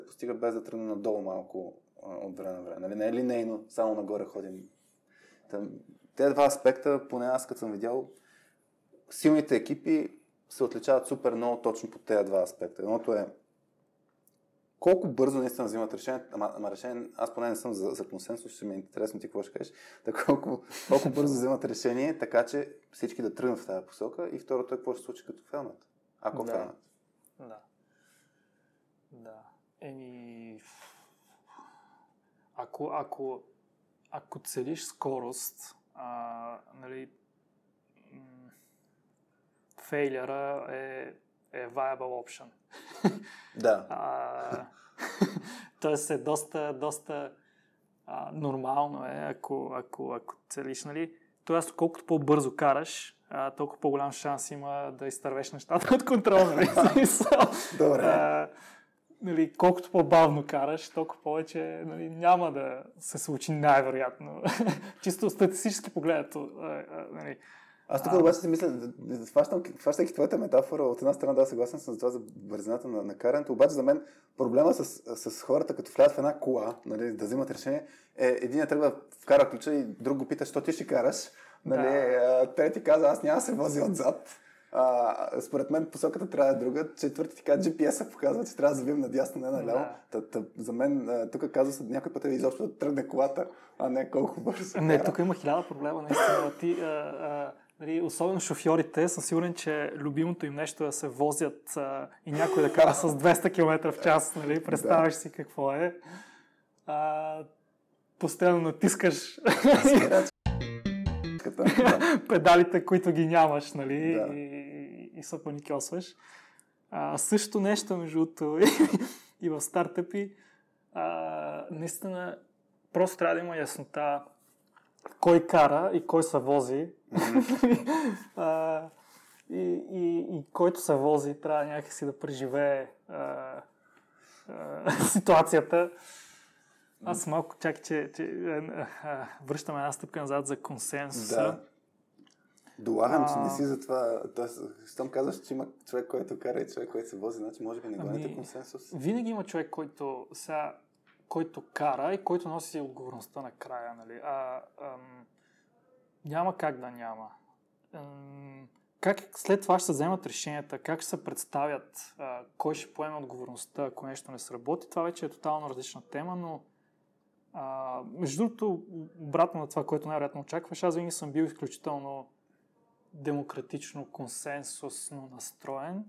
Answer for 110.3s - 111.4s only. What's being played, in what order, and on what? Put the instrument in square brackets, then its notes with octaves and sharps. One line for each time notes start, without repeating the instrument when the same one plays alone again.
[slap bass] A#1
A#2
G3
D#2
E3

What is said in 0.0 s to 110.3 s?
постига без да тръгнем надолу малко а, от време на време. Нали? Не е линейно, само нагоре ходим. Те два аспекта, поне аз като съм видял, силните екипи се отличават супер много точно по тези два аспекта. Едното е колко бързо наистина взимат решение, ама, ама решение, аз поне не съм за, за консенсус, ще ми е интересно ти какво ще кажеш, така колко, колко бързо взимат решение, така че всички да тръгнат в тази посока и второто е какво ще случи като фелнат, ако да. фелнат. Да. Да. Еми, ако, ако, ако целиш скорост, а, нали, фейлера е, е viable option. Да. А, тоест е доста, доста а, нормално е, ако, ако, ако целиш, нали? Тоест, колкото по-бързо караш, а, толкова по-голям шанс има да изтървеш нещата от контрол, нали? Добре. А, нали, колкото по-бавно караш, толкова повече нали, няма да се случи най-вероятно. Чисто статистически погледнато. Нали, аз тук обаче си мисля, хващайки твоята метафора, от една страна да, съгласен съм за това за бързината на, на карането, обаче за мен проблема с, с хората, като влязат в една кола, нали, да взимат решение, е един тръгва вкара ключа и друг го пита, що ти ще караш. Нали, да. Трети каза, аз няма да се вози отзад. А, според мен посоката трябва да е друга. Четвърти ти казва, GPS-а показва, че трябва да завием надясно, не наляво. Да. Та, та, за мен тук казва се някой път е изобщо да тръгне колата, а не колко бързо. Не, тук има хиляда проблема, наистина. Ти, а, а, Нали, особено шофьорите, съм сигурен, че любимото им нещо е да се возят а, и някой да кара с 200 км в час. Нали? Представяш си какво е. А, постоянно натискаш